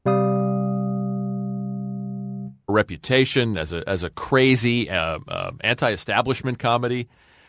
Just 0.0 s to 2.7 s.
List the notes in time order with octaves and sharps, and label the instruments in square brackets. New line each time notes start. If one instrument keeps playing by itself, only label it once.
[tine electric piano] C3 G3 F5 D#6